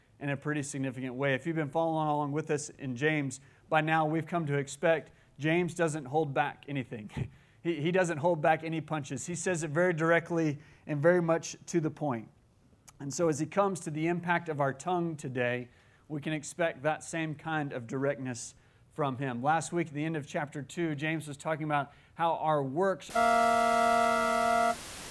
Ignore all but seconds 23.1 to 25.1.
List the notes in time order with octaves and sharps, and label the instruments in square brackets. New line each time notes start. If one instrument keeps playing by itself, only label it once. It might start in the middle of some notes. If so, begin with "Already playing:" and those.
[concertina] A#3 E5 F5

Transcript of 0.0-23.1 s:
in a pretty significant way. If you've been following along with us in James, by now we've come to expect James doesn't hold back anything. he, he doesn't hold back any punches. He says it very directly and very much to the point. And so, as he comes to the impact of our tongue today, we can expect that same kind of directness from him. Last week, at the end of chapter 2, James was talking about how our works